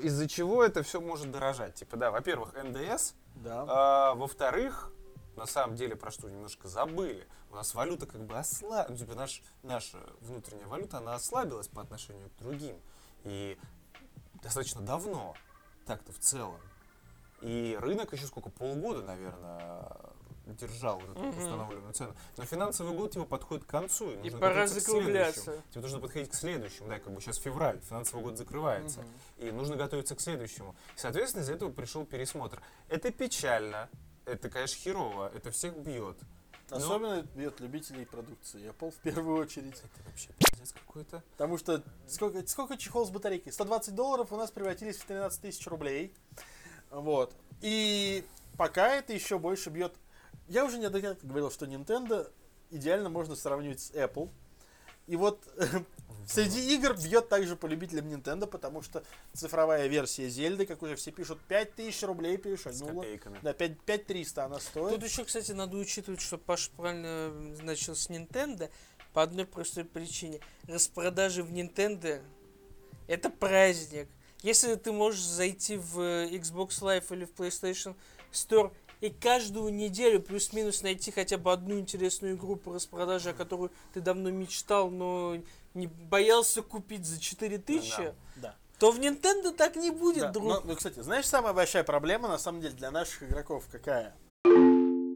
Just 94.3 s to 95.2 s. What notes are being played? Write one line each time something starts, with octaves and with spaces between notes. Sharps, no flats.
F4
A4
C4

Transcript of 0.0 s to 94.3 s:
из-за чего это все может дорожать? Типа, да, во-первых, НДС, Да. а, во-вторых, на самом деле, про что немножко забыли. У нас валюта как бы ослабилась, ну, типа, наш, наша внутренняя валюта, она ослабилась по отношению к другим. И достаточно давно, так-то в целом. И рынок еще сколько, полгода, наверное, держал вот эту установленную цену. Но финансовый год типа подходит к концу. И, И нужно пора закругляться. Тебе нужно подходить к следующему, да, как бы сейчас февраль, финансовый год закрывается. И нужно готовиться к следующему. И, соответственно, из-за этого пришел пересмотр. Это печально, это, конечно, херово, это всех бьет. Но Особенно бьет любителей продукции. Apple в первую очередь. это вообще пиздец какой-то. Потому что сколько, сколько чехол с батарейкой? 120 долларов у нас превратились в 13 тысяч рублей. Вот. И пока это еще больше бьет... Я уже неоднократно говорил, что Nintendo идеально можно сравнивать с Apple. И вот среди игр бьет также по любителям Nintendo, потому что цифровая версия Зельды, как уже все пишут, 5000 рублей С перешагнула. копейками. Да, 5, 5300 она стоит. Тут еще, кстати, надо учитывать, что Паша правильно начал с Nintendo по одной простой причине. Распродажи в Nintendo это праздник. Если ты можешь зайти в э, Xbox Live или в PlayStation Store и каждую неделю плюс-минус найти хотя бы одну интересную игру по распродаже, о которой ты давно мечтал, но не боялся купить за 4000, Да. то в Nintendo так не будет, Да, друг. но, ну, кстати, знаешь, самая большая проблема, на самом деле, для наших игроков какая?